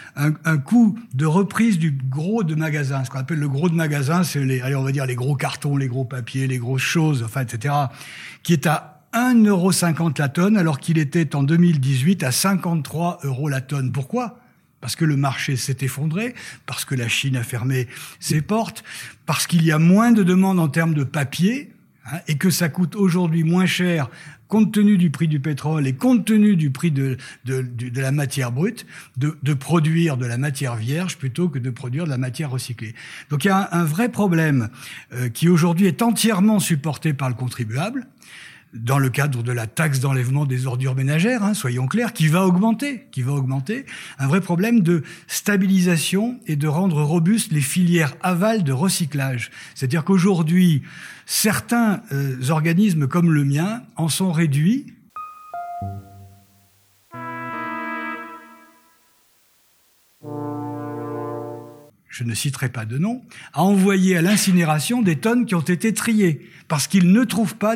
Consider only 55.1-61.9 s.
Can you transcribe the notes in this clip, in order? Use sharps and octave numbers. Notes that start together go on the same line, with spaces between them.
D#6
F5
G2
B2 E4
A#3 D#4
A#2 D3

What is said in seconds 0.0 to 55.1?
un, un, coût de reprise du gros de magasin, ce qu'on appelle le gros de magasin, c'est les, allez on va dire les gros cartons, les gros papiers, les grosses choses, enfin etc., qui est à 1,50€ la tonne, alors qu'il était en 2018 à 53 euros la tonne. Pourquoi? Parce que le marché s'est effondré, parce que la Chine a fermé ses portes, parce qu'il y a moins de demandes en termes de papier, hein, et que ça coûte aujourd'hui moins cher compte tenu du prix du pétrole et compte tenu du prix de, de, de, la matière brute, de, de, produire de la matière vierge plutôt que de produire de la matière recyclée. Donc il y a un, vrai problème euh, qui aujourd'hui est entièrement supporté par le contribuable, dans le cadre de la taxe d'enlèvement des ordures ménagères, hein, soyons clairs, qui va augmenter, qui va augmenter, un vrai problème de stabilisation et de rendre robustes les filières aval de recyclage. C'est-à-dire qu'aujourd'hui, certains euh, organismes comme le mien en sont réduits,